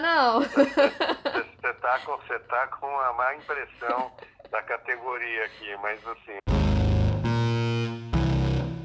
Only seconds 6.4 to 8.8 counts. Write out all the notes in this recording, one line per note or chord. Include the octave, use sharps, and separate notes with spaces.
G#1 D#2 G#2
A#2
C2 E3